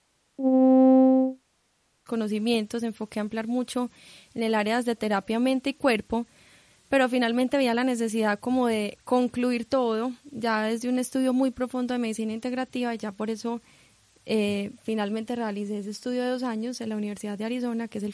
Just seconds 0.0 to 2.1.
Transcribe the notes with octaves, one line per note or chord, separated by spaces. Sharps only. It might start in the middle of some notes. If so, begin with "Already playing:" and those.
C4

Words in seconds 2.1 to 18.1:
conocimientos, enfoque a ampliar mucho en el área de terapia mente y cuerpo, pero finalmente había la necesidad como de concluir todo, ya desde un estudio muy profundo de medicina integrativa, y ya por eso eh, finalmente realicé ese estudio de dos años en la Universidad de Arizona, que es el